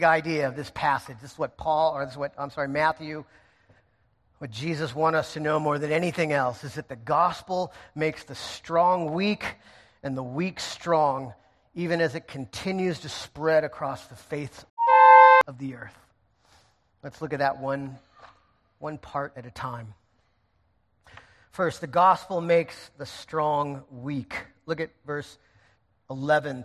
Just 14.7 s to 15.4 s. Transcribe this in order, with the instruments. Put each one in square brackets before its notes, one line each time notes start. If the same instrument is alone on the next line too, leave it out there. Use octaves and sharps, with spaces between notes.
[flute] A#5
[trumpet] C5 [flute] A5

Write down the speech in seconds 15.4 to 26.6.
of the earth. Let's look at that one, one part at a time. First, the gospel makes the strong weak. Look at verse 11